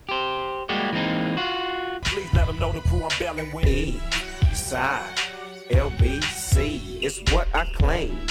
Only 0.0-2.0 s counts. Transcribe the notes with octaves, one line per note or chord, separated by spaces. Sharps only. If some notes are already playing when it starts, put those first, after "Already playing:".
G4 C5
G3 G#3 A#3 F#4 G4
E3 G#3 A#3 C4 D#4
F4 F#4